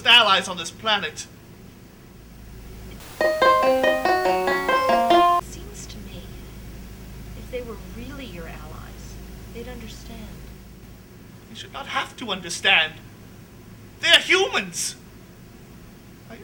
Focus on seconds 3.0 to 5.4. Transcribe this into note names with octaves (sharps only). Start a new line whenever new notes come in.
D#5
C5
C4
D#5
F#4
F#3
C#4
C5
A#3
F4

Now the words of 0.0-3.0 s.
allies on this planet. it